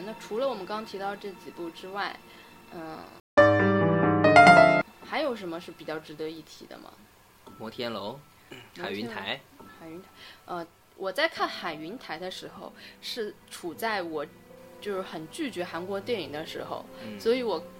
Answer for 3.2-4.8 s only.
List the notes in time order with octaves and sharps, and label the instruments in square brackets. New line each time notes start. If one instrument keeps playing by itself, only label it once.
[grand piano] G#2 D5
G3
E3
G#2
D3 D#5
F5
F3 F5
E5